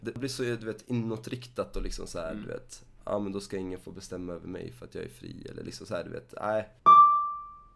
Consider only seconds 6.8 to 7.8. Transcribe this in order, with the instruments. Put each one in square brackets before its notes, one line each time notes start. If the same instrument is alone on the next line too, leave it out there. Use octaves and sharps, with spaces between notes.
[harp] D6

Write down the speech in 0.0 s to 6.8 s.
Det blir så, du vet, inåtriktat och liksom så här, mm. du vet ja men då ska ingen få bestämma över mig för att jag är fri eller liksom så här, du vet, nej.